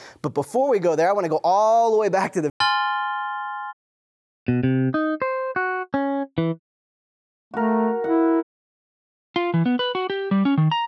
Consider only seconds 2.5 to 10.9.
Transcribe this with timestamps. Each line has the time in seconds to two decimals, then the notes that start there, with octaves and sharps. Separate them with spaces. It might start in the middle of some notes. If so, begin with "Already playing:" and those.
2.60 G#5 C6 F6 A6 G7
4.48 B2
4.63 C3
4.94 D#4
5.22 C5
5.56 F#4
5.94 C#4
6.38 E3
7.54 A3 F#4 A#4
8.04 E4 F#5
9.36 F4
9.54 E3
9.66 B3
9.79 B4
9.95 F#4
10.10 G4
10.31 G3
10.45 C#4
10.58 D#3
10.71 A#5